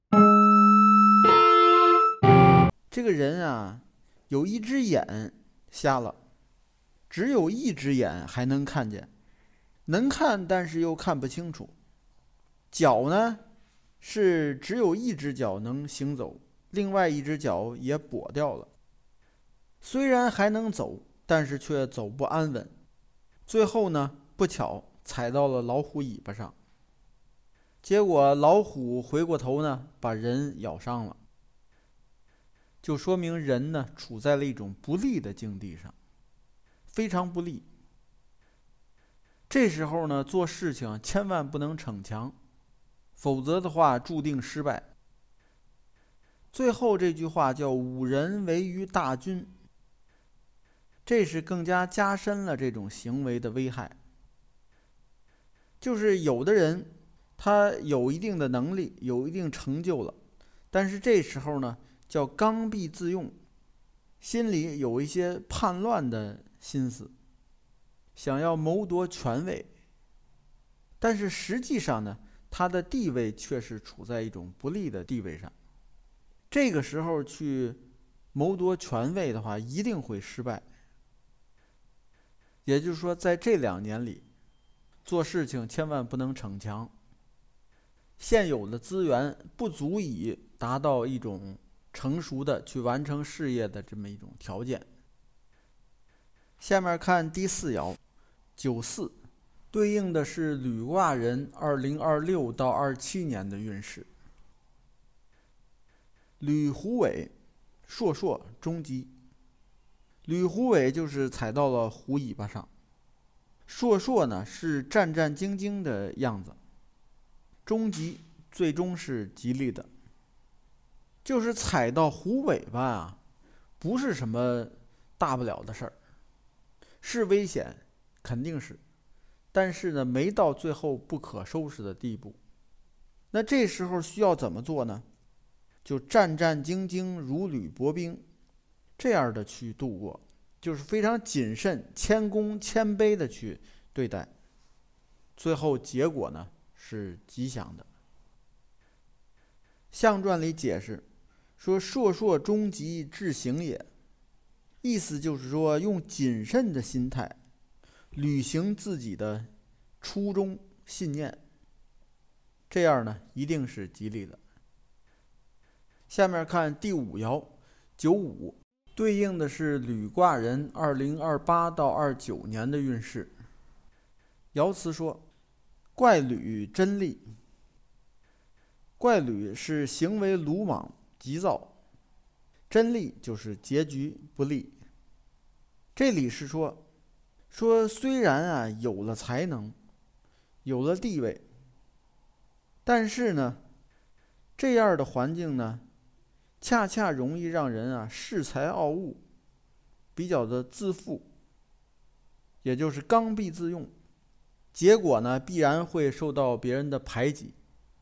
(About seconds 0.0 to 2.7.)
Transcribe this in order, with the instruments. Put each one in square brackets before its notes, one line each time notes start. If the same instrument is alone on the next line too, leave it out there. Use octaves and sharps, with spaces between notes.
[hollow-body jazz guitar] G#3 [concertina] E6
[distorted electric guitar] F4 [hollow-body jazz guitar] A4 A#5
[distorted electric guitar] D#2 F3 [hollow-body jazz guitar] C3 [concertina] G4